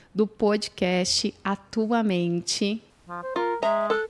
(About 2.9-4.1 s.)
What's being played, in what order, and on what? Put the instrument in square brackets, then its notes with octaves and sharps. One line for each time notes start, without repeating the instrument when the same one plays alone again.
[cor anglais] F3
C5
[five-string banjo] F4 [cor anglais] A#4
[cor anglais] G#3 [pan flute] E5 [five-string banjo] A#5
[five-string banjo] A4 [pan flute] F#6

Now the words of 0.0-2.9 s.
do podcast Atuamente.